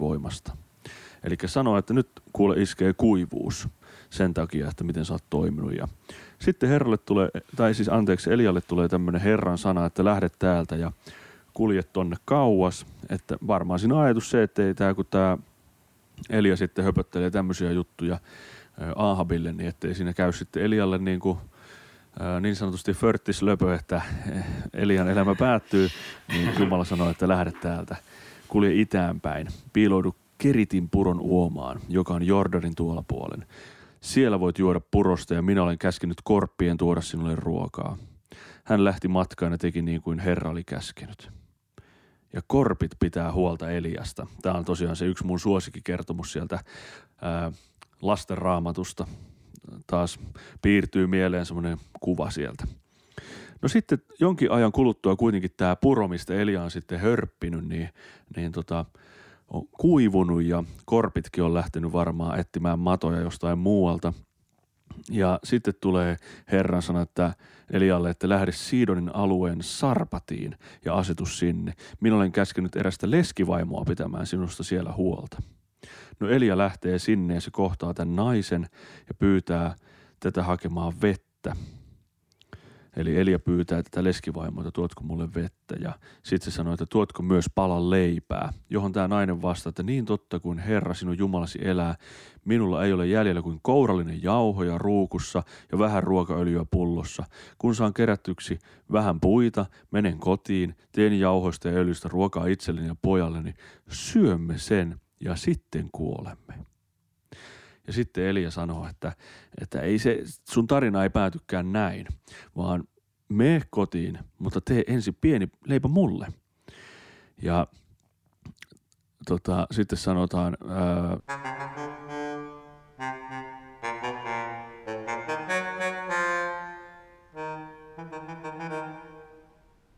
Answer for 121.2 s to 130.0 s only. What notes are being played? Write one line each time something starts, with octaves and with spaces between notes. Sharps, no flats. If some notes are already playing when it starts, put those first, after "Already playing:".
C#3
C3
C#3
D3
D3
C3
C3
A#2
B2
A#2
A2
A#2
D#3
F#3
F#3
F3
D#3
E3
D#3
E3
D#3
E3
D#3